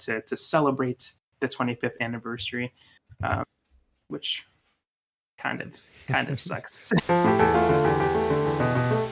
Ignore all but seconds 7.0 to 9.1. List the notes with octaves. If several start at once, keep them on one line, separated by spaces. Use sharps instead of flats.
F3
A2 G4
E2 A4
A3 F4
D3 F4
E2 G4
E2 G4
A3
D3
E2
B2
B2
A3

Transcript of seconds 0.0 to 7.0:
to to celebrate the 25th anniversary, um, which kind of kind of sucks.